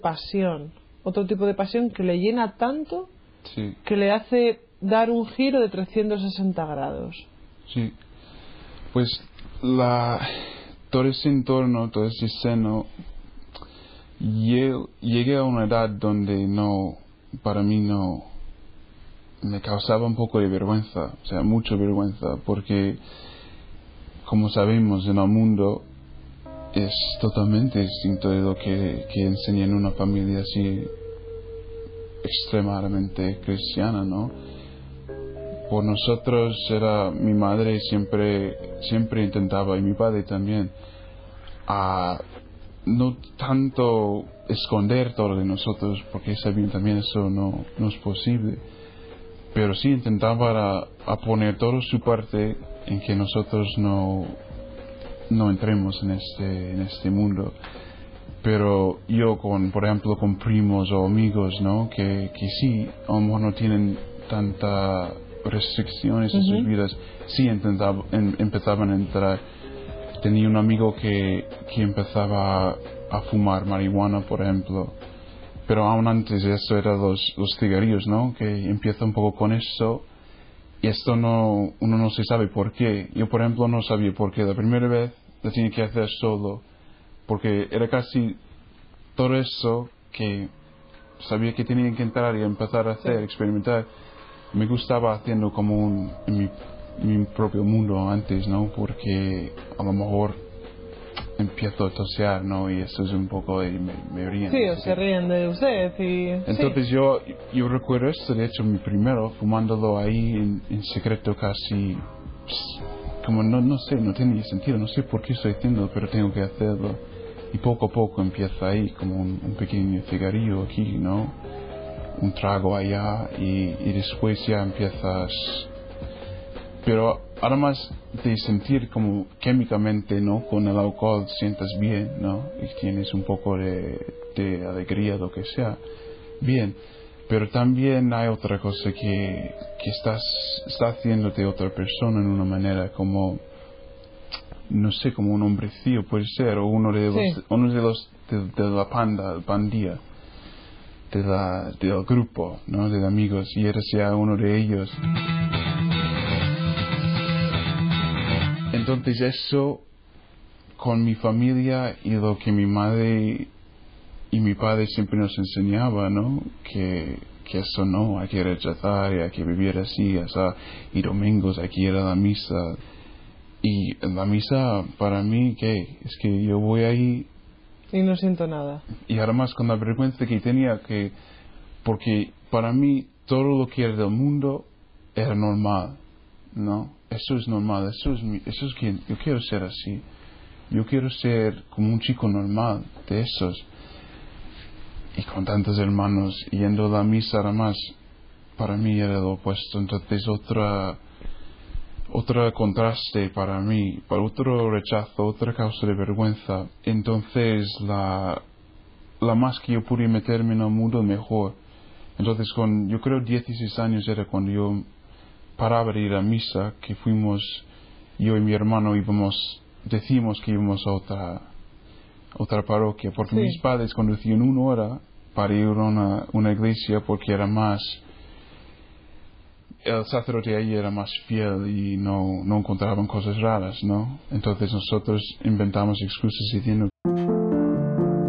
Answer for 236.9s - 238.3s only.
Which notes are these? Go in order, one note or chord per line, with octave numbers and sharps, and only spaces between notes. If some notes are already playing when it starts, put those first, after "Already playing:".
F3
A3
D4
D3
F3